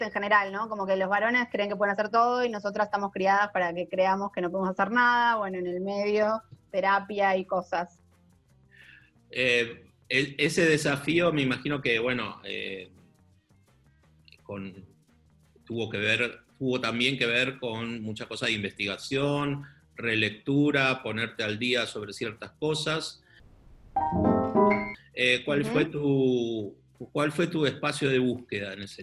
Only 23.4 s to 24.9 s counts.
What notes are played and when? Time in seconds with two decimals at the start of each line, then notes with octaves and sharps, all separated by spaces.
23.96 G5 A#5
24.12 F2 G#2
24.24 G3 A3 C4
24.55 G#3 G4 B5
24.71 C7 C#7